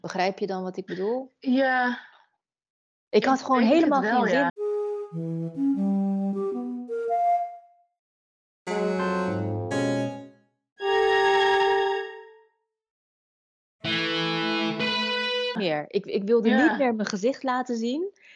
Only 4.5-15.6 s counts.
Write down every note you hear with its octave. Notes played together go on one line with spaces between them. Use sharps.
G#4
E3
C#4
G3
G4
B3
A#4
F5
F#3 G#3
F2 A5 C6 G6
G#2
B2 G#3 C#4
G4 A4 A#5 G#6
E3 A3
B4 B5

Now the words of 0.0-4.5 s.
Begrijp je dan wat ik bedoel? Ja, ik had gewoon helemaal wel, geen zin ja.